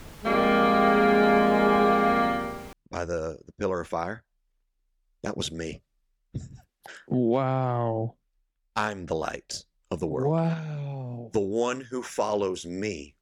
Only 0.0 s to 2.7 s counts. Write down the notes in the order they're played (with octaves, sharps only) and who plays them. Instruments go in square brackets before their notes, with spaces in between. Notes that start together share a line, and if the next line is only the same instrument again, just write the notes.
[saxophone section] F2 G3 A#3 [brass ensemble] G#3